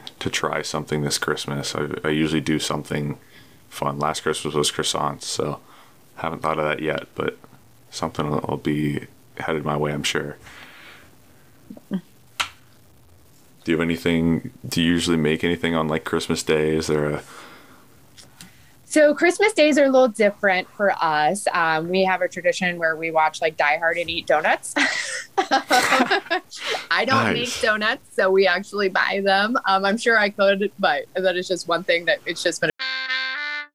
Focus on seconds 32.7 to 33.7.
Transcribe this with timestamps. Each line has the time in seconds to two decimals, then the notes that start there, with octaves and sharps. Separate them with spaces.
32.80 C4
33.08 C4
33.35 D4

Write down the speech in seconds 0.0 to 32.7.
to try something this Christmas. I, I usually do something fun. Last Christmas was croissants, so haven't thought of that yet, but something will be headed my way, I'm sure. Do you have anything? Do you usually make anything on like Christmas Day? Is there a so Christmas days are a little different for us. Um, we have a tradition where we watch like Die Hard and eat donuts. I don't nice. make donuts, so we actually buy them. Um, I'm sure I could, but that is just one thing that it's just been